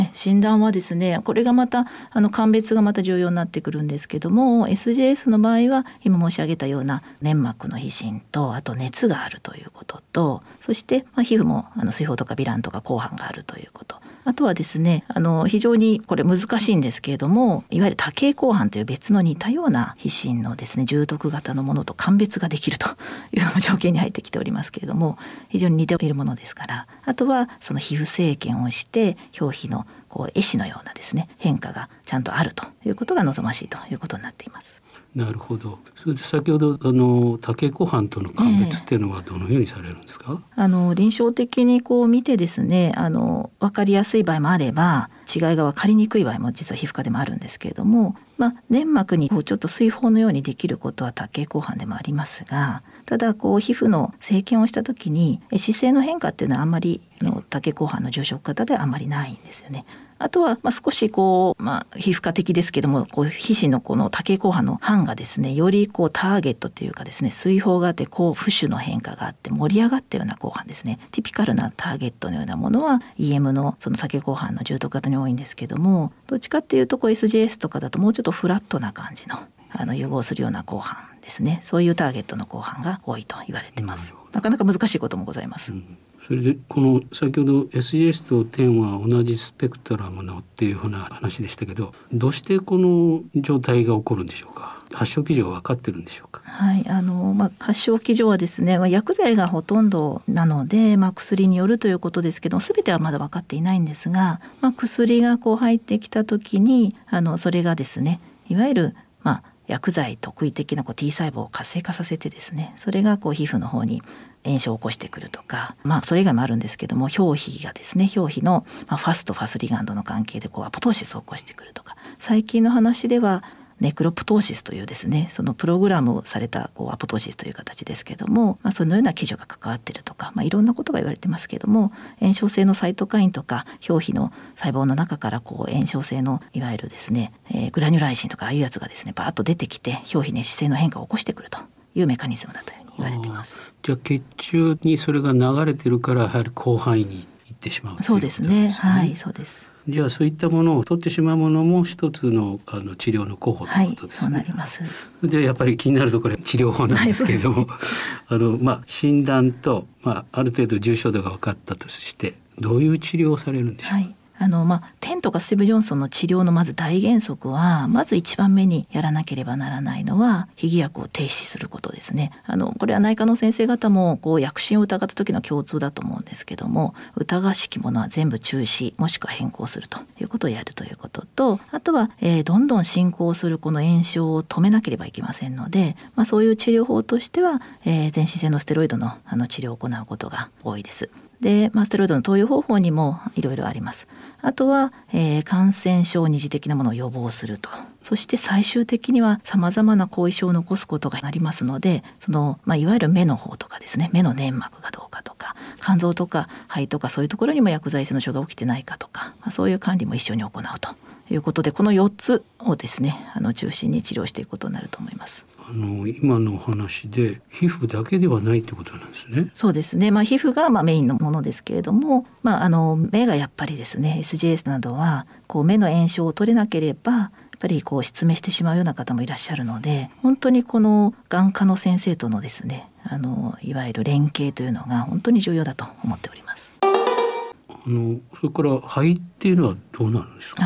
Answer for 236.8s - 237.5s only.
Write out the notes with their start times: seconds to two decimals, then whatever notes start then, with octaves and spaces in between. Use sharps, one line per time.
236.83 G4
236.94 A#4
237.07 B4
237.18 A#4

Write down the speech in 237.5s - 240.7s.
あのそれから肺っていうのはどうなるんですか？